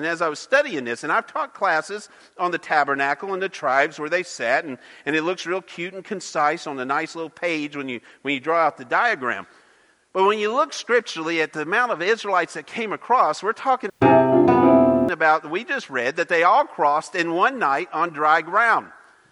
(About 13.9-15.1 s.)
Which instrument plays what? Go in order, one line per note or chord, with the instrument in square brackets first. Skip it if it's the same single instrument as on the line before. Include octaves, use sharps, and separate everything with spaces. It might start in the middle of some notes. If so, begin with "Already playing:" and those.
[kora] C3 [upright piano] E4 G#4
[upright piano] D4 F4
[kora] B3
[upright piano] C4 E4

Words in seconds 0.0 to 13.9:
And as I was studying this, and I've taught classes on the tabernacle and the tribes where they sat, and, and it looks real cute and concise on a nice little page when you, when you draw out the diagram. But when you look scripturally at the amount of Israelites that came across, we're talking